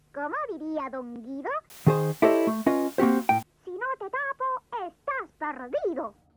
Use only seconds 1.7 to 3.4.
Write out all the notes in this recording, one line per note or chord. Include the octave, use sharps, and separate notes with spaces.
D#3 G#4 C5
E4 G4 A4 C5 C#5 D#5
A3
C#4 F4 B4 D#5
A#3 C4 F#4 G4 C5
A2 G5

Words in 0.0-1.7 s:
Como diría Don Guido,